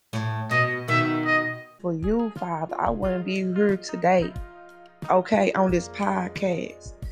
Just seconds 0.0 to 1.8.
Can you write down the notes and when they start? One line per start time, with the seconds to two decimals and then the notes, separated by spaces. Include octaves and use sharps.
0.13 A2
0.51 B2 D#5
0.88 B2 D#3 E5
1.25 D#5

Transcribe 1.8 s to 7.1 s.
for you, Father, I wouldn't be here today. Okay, on this podcast.